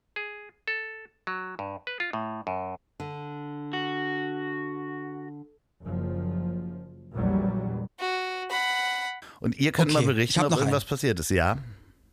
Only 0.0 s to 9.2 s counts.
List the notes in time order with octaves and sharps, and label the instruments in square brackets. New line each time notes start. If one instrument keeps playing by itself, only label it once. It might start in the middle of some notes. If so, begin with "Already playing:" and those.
[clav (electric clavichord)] G#4
A4
F#3
G2
B4
F4
A2
F#2
[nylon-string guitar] D3
[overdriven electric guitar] F#4
[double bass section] F#1 F3
A#1 E2 F#3 G3
[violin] F#4
F#5 B5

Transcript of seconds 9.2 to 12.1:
und ihr könnt Okay, mal ich berichten, ob irgendwas einen. passiert ist. Ja.